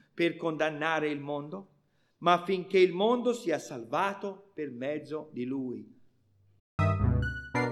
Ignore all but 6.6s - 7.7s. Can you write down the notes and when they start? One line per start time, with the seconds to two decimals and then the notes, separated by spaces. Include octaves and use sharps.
6.79 G2 D#3 E5 D#6
7.00 C#2 G2 B2
7.22 F#6
7.54 B2 D4 A#4 B4 D5 C7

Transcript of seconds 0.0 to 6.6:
per condannare il mondo, ma affinché il mondo sia salvato per mezzo di lui.